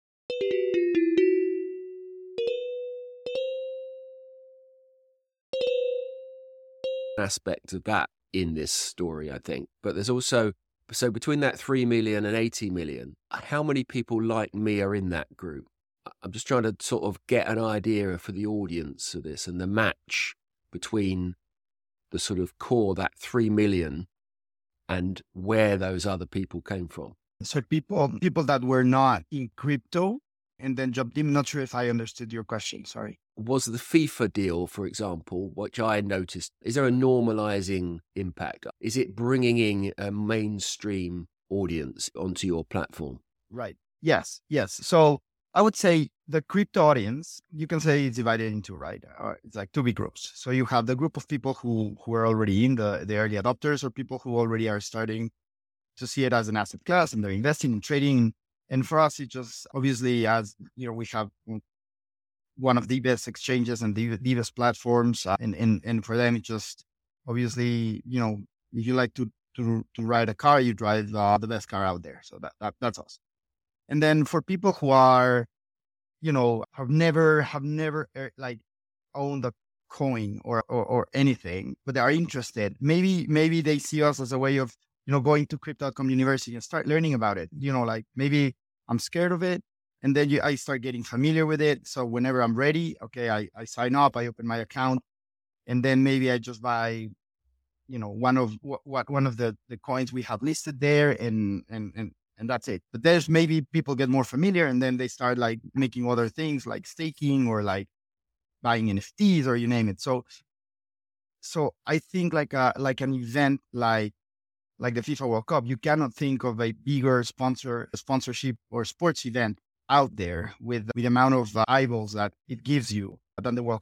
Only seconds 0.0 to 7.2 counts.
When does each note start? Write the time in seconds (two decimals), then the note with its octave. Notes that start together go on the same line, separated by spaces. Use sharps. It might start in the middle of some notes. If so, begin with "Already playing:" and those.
0.30 B4
0.41 G4
0.51 F#4
0.74 F4
0.95 E4
1.18 F#4
2.38 A#4
2.47 B4
3.26 B4
3.35 C5
5.53 C5
5.61 B4
5.67 C5
6.84 C5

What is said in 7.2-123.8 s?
aspect of that in this story, I think. But there's also, so between that 3 million and 80 million, how many people like me are in that group? I'm just trying to sort of get an idea for the audience of this and the match between the sort of core, that 3 million, and where those other people came from. So people people that were not in crypto and then jumped in. Not sure if I understood your question. Sorry. Was the FIFA deal, for example, which I noticed, is there a normalizing impact? Is it bringing in a mainstream audience onto your platform? Right. Yes. Yes. So I would say the crypto audience, you can say it's divided into right. Uh, it's like two big groups. So you have the group of people who who are already in the the early adopters, or people who already are starting to see it as an asset class and they're investing in trading. And for us, it just obviously as you know, we have one of the best exchanges and the, the best platforms. Uh, and, and, and for them, it just obviously, you know, if you like to, to, to ride a car, you drive uh, the best car out there. So that, that, that's awesome. And then for people who are, you know, have never, have never uh, like owned a coin or, or, or anything, but they are interested, maybe, maybe they see us as a way of you know, going to Crypto.com University and start learning about it. You know, like maybe I'm scared of it. And then you, I start getting familiar with it. So whenever I'm ready, okay, I, I sign up, I open my account, and then maybe I just buy, you know, one of what, one of the, the coins we have listed there and, and, and, and that's it. But there's maybe people get more familiar and then they start like making other things like staking or like buying NFTs or you name it. So, so I think like a, like an event like like the FIFA World Cup, you cannot think of a bigger sponsor sponsorship or sports event out there with, with the amount of uh, eyeballs that it gives you than the World